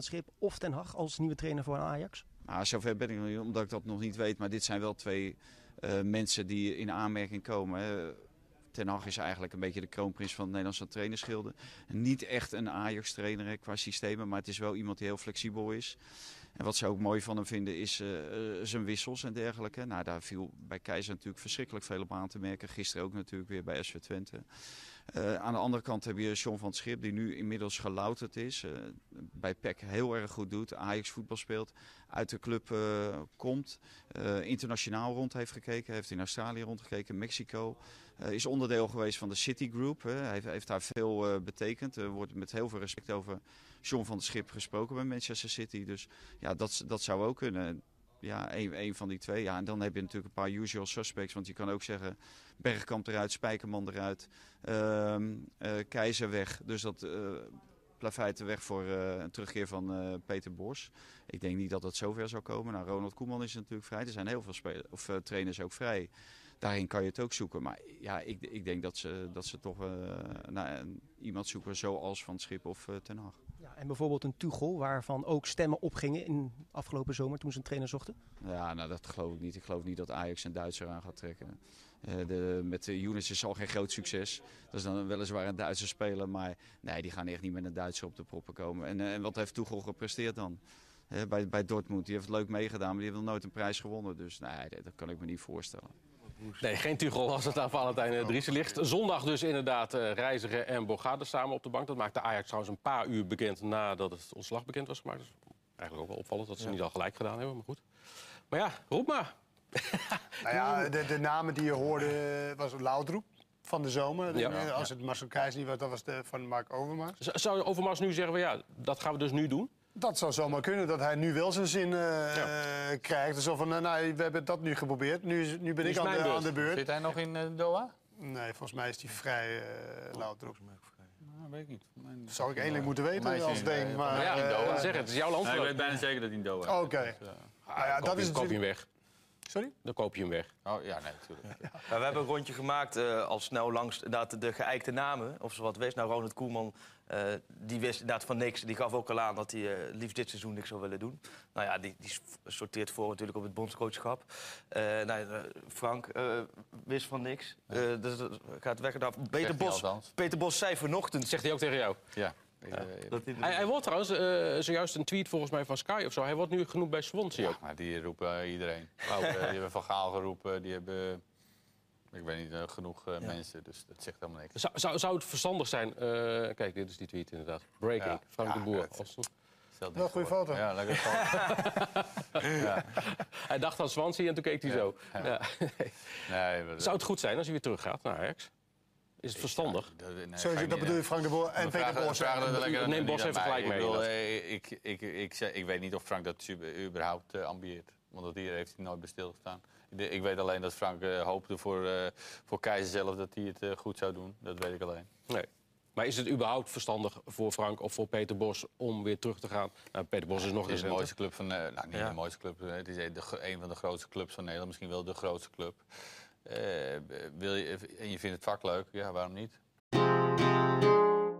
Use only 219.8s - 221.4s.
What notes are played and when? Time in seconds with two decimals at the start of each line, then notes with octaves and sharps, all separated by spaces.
219.93 C3 F3 G#3
220.38 C3 F3 G#3
220.81 G#3 D4 G#4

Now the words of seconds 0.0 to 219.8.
Schip of Ten Hag als nieuwe trainer voor Ajax? Nou, zover ben ik nog niet, omdat ik dat nog niet weet. Maar dit zijn wel twee mensen die in aanmerking komen. Hè. Ten Hag is eigenlijk een beetje de kroonprins van het Nederlandse trainerschilde. Niet echt een Ajax-trainer qua systemen, maar het is wel iemand die heel flexibel is. En wat ze ook mooi van hem vinden is eh, zijn wissels en dergelijke. Nou, daar viel bij Keizer natuurlijk verschrikkelijk veel op aan te merken. Gisteren ook natuurlijk weer bij SV Twente. Eh, aan de andere kant heb je John van het Schip, die nu inmiddels gelouterd is. eh, bij PEC heel erg goed doet. Ajax voetbal speelt. Uit de club eh, komt. internationaal rond heeft gekeken. Heeft in Australië rondgekeken. Mexico. Is onderdeel geweest van de City Group. Hè. Hij heeft, heeft daar veel betekend. Er wordt met heel veel respect over John van het Schip gesproken bij Manchester City. Dus ja, dat, dat zou ook kunnen. Ja, een, van die twee. Ja, en dan heb je natuurlijk een paar usual suspects. Want je kan ook zeggen, Bergkamp eruit, Spijkerman eruit, ehm eh, Keizer weg. Dus dat uh, plafijt weg voor uh, een terugkeer van uh, Peter Bos. Ik denk niet dat dat zover zou komen. Nou, Ronald Koeman is natuurlijk vrij. Er zijn heel veel of, uh, trainers ook vrij. Daarin kan je het ook zoeken. Maar ja, ik, ik denk dat ze, dat ze toch iemand zoeken zoals Van Schip of Ten Hag. En bijvoorbeeld een Tuchel, waarvan ook stemmen opgingen in afgelopen zomer toen ze een trainer zochten? Ja, nou dat geloof ik niet. Ik geloof niet dat Ajax een Duitser aan gaat trekken. Uh, de, met de Younes is al geen groot succes. Dat is dan weliswaar een Duitse speler, maar nee, die gaan echt niet met een Duitser op de proppen komen. En, uh, en wat heeft Tuchel gepresteerd dan? Bij, bij Dortmund, die heeft het leuk meegedaan, maar die heeft nog nooit een prijs gewonnen. Dus nee, dat kan ik me niet voorstellen. Nee, geen Tuchel als het aan Valentijn Driessen ligt. Zondag dus inderdaad uh, Reiziger en Bogarde samen op de bank. Dat maakte Ajax trouwens een paar uur bekend nadat het ontslag bekend was gemaakt. Dus eigenlijk ook wel opvallend dat ze ja. niet al gelijk gedaan hebben, maar goed. Maar ja, roep maar. nou ja, de, de, namen die je hoorde was Laudroep van de zomer. Ja. Als het Marcel Keijs niet was, dat was de van Mark Overmars. Zou Overmars nu zeggen, ja, dat gaan we dus nu doen? Dat zou zomaar kunnen, dat hij nu wel zijn zin uh, ja. krijgt. Zo van, uh, nou, we hebben dat nu geprobeerd, nu, nu ben nu ik aan de, aan de, beurt. Zit hij nog in uh, Doha? Nee, volgens mij is hij vrij uh, Laudroep. Nou, weet ik niet. Dat zou ik eigenlijk moeten weten als denk. Maar, ja, in Doha. zeg het, het is jouw land. Nee, ik weet bijna zeker dat hij in Doha Oké. Okay. Dus, ah, ja, dat is hem weg. Sorry? Dan koop je hem weg. Oh ja, nee, natuurlijk. Ja. Ja, we hebben een rondje gemaakt uh, al snel langs de, de geëikte namen. Of ze wat wist. Nou, Ronald Koeman, uh, die wist inderdaad van niks. Die gaf ook al aan dat hij uh, liefst dit seizoen niks zou willen doen. Nou ja, die, die sorteert voor natuurlijk op het bondscoachschap. nou, Frank wist van niks. dus gaat weg. Nou, Peter, Bos, Peter Bos zei vanochtend... Zegt hij ook tegen jou? Ja. Ja, hij, hij, wordt trouwens, uh, zojuist een tweet volgens mij van Sky of zo. Hij wordt nu genoemd bij Swansea. Ja, maar die roepen uh, iedereen. Uh, die hebben Van Gaal geroepen, die hebben... Ik weet niet, genoeg ja. mensen, dus dat zegt helemaal niks. Zou, zou, zou het verstandig zijn... kijk, dit is die tweet inderdaad. Breaking, ja. Frank de Boer. Als... Wel een goede foto. Ja, lekker foto. ja. Hij dacht aan Swansea en toen keek hij zo. nee, zou het goed zijn als hij weer terug gaat naar Ajax? Is het verstandig? Dat, nee, ik dat niet- bedoel je Frank de Boer en Peter Bos. Neem Bos even gelijk Ik mee, bedoel, dat- eh, Ik, ik, ik, zeg- ik weet niet of Frank dat überhaupt eh, ambieert. Want dat hier heeft hij nooit bij stilgestaan. Ik Ik weet alleen dat Frank eh, hoopte voor, eh, voor Keizer zelf dat hij het eh, goed zou doen. Dat weet ik alleen. Nee. Maar is het überhaupt verstandig voor Frank of voor Peter Bos om weer terug te gaan? Nou, Peter Bos is nog is de mooiste club van... eh, nou, niet Ja. de mooiste club. eh, Het is de, een van de grootste clubs van Nederland. Misschien wel de grootste club. Eh, wil je, en je vindt het vak leuk, ja, waarom niet?